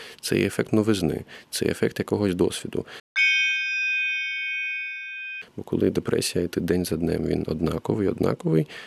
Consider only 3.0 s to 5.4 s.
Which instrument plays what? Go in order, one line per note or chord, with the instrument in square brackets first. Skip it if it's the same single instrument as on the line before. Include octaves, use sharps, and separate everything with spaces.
[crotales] G6 C#7 D#7 G7